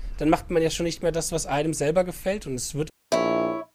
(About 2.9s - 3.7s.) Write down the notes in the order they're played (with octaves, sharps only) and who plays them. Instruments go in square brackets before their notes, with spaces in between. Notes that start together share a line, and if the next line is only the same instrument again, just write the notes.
[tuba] A#1 [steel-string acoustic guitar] E4 C#5